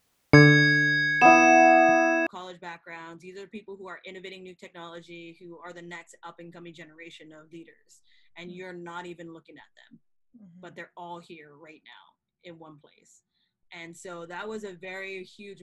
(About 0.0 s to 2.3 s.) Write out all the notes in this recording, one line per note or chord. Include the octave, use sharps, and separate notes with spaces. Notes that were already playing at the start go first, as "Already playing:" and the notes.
D3 G#6 C#7
B3 E4 E7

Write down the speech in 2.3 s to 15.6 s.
college backgrounds. These are the people who are innovating new technology, who are the next up and coming generation of leaders. And mm. you're not even looking at them, mm-hmm. but they're all here right now in one place. And so that was a very huge